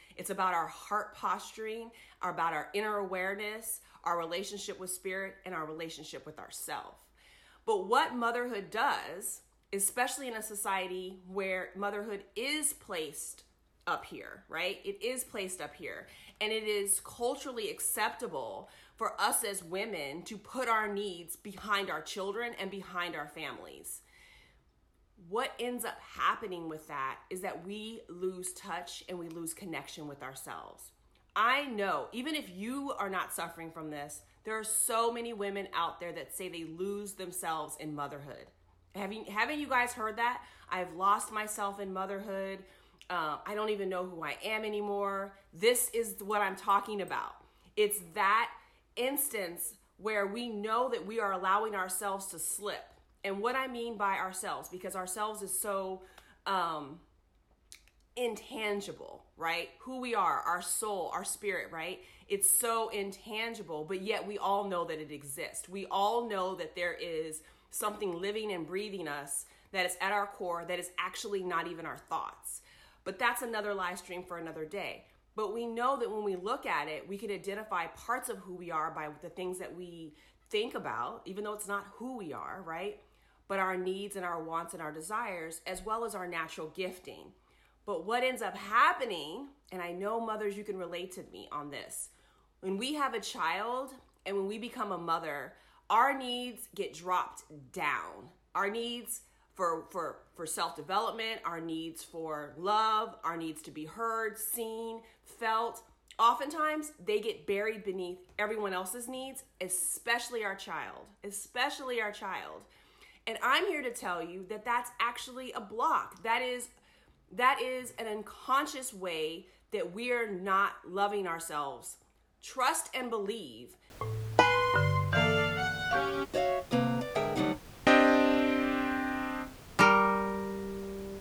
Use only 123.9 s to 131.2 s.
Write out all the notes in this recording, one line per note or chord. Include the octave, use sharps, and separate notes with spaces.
A2
B4 G#5 A5 C6
G2 D3
E3 A#3 A4 D5 F5
F#5
C#4 G4 F5 C#6 G6
F#4 C#5 D5 E5 F5
D2 C3 A#3 B4 A#5
D5
G#2 D3 G#4 A#4 E5 G5
D2 F#3 G3 D#4 F#5
C4 D4 G4 D#5 G5
G3 A#4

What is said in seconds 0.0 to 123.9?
It's about our heart posturing, about our inner awareness, our relationship with spirit, and our relationship with ourself. But what motherhood does, especially in a society where motherhood is placed up here, right? It is placed up here. And it is culturally acceptable for us as women to put our needs behind our children and behind our families. What ends up happening with that is that we lose touch and we lose connection with ourselves. I know, even if you are not suffering from this, there are so many women out there that say they lose themselves in motherhood. Have you, haven't you guys heard that? I've lost myself in motherhood. Uh, I don't even know who I am anymore. This is what I'm talking about. It's that instance where we know that we are allowing ourselves to slip. And what I mean by ourselves, because ourselves is so um, intangible, right? Who we are, our soul, our spirit, right? It's so intangible, but yet we all know that it exists. We all know that there is something living and breathing us that is at our core that is actually not even our thoughts. But that's another live stream for another day. But we know that when we look at it, we can identify parts of who we are by the things that we think about, even though it's not who we are, right? But our needs and our wants and our desires, as well as our natural gifting. But what ends up happening, and I know mothers, you can relate to me on this. When we have a child and when we become a mother, our needs get dropped down. Our needs for for for self-development, our needs for love, our needs to be heard, seen, felt. Oftentimes, they get buried beneath everyone else's needs, especially our child, especially our child. And I'm here to tell you that that's actually a block. That is that is an unconscious way that we're not loving ourselves. Trust and believe